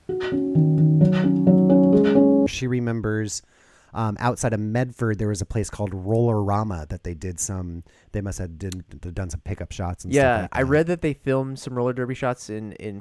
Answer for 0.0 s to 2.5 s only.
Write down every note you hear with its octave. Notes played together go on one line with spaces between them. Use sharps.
F#4
C#4
D#3
D#3
F#3
C#4
F#3
C#4
G#3
C#4